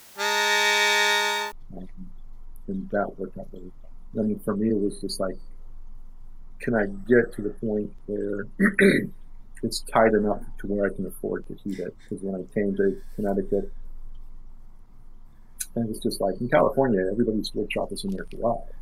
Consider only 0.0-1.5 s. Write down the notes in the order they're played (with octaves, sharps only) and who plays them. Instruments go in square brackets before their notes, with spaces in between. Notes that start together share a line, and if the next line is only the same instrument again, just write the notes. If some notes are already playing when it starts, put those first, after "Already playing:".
[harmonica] G#3 A5 A#5